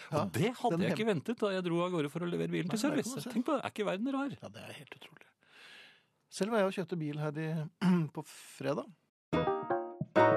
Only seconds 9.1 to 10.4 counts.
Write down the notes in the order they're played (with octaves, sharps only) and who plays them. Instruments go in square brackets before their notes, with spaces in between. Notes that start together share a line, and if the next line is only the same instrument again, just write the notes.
[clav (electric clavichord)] E2 B4 [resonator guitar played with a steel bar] A#3 D#4
[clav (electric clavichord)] G4
F4 C#5 G5
[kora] A2 D#4 F#4 [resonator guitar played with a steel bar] A4 B4 A#5 [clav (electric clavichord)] C#5 D#5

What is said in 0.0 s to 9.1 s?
Ja, og det hadde jeg ikke ventet da jeg dro av gårde for å levere bilen til service. Tenk på det, er ikke verden rar? Ja, det er helt utrolig. Selv var jeg og kjøpte bil her i, på fredag.